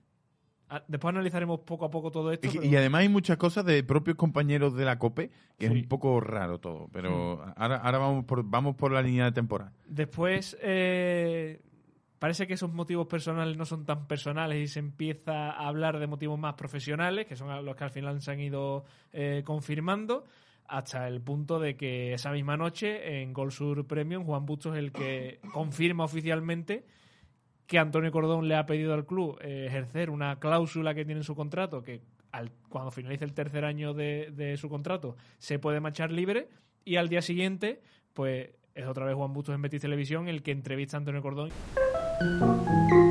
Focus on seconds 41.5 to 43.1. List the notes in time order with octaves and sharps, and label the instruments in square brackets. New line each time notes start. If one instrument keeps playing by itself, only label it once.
[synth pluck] C5
[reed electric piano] E5
[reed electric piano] F3 [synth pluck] F#6
[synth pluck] B2 A#3 F#4
[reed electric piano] G#2 E3 G#5
[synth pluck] F4 A#6 B6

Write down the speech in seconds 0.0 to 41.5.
Ah, Después analizaremos poco a poco todo esto. Y, pero- y además hay muchas cosas de propios compañeros de la COPE que Sí. es un poco raro todo. Pero ahora, ahora vamos, por, vamos por la línea de temporada. Después, eh, parece que esos motivos personales no son tan personales y se empieza a hablar de motivos más profesionales, que son los que al final se han ido eh, confirmando, hasta el punto de que esa misma noche en Gol Sur Premium, Juan Bustos es el que confirma oficialmente que Antonio Cordón le ha pedido al club eh, ejercer una cláusula que tiene en su contrato, que al- cuando finalice el tercer año de, de su contrato se puede marchar libre, y al día siguiente, pues es otra vez Juan Bustos en Betis Televisión el que entrevista a Antonio Cordón